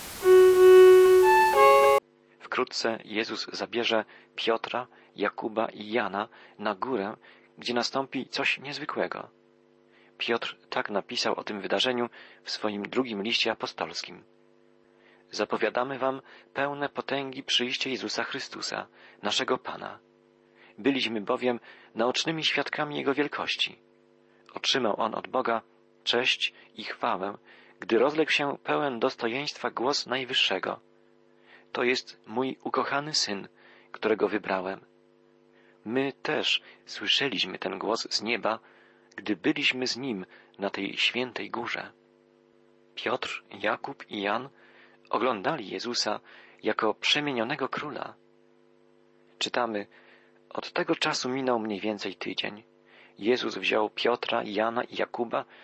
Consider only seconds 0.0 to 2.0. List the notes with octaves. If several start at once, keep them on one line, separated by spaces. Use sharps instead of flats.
F#4
F#4
A5
G#4 C#5